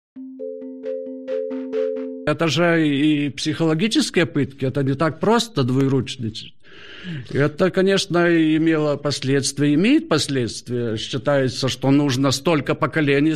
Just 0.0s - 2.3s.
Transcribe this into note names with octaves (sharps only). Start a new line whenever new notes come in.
C4
A4 C5
C4
A4 C5
C4
A4 C5
C4
A4 C5
C4